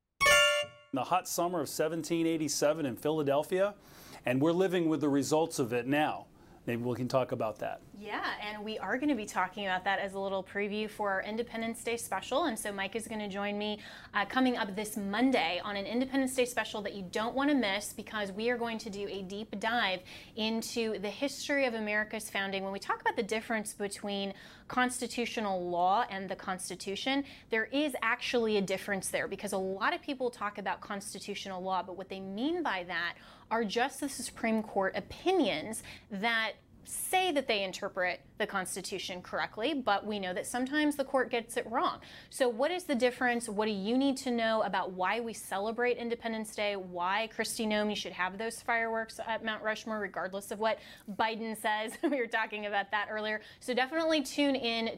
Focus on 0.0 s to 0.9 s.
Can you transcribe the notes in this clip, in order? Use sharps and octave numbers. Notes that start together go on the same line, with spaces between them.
D5 F5 C#6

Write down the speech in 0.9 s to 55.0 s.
the hot summer of 1787 in Philadelphia. And we're living with the results of it now maybe we can talk about that. Yeah, and we are going to be talking about that as a little preview for our Independence Day special. And so Mike is going to join me uh, coming up this Monday on an Independence Day special that you don't want to miss because we are going to do a deep dive into the history of America's founding. When we talk about the difference between constitutional law and the Constitution, there is actually a difference there because a lot of people talk about constitutional law, but what they mean by that are just the Supreme Court opinions that say that they interpret the Constitution correctly, but we know that sometimes the court gets it wrong. So, what is the difference? What do you need to know about why we celebrate Independence Day? Why Kristi Noem should have those fireworks at Mount Rushmore, regardless of what Biden says? we were talking about that earlier. So, definitely tune in